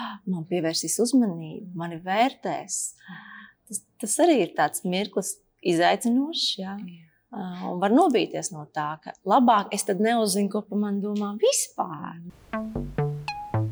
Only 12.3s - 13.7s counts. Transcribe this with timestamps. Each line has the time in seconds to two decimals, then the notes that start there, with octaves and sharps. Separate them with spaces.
12.53 A3
12.76 G1
12.98 D3
13.28 G#5
13.54 A2